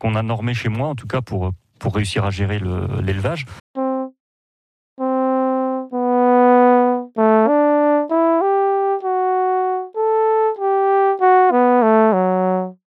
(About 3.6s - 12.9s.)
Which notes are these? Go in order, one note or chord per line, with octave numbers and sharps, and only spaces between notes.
C4
C4
B3
A3
D4
E4
G4
F#4
A4
G4
F#4
B3
A3
F#3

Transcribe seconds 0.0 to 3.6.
qu'on a normé chez moi, en tout cas pour, pour réussir à gérer le- l'élevage,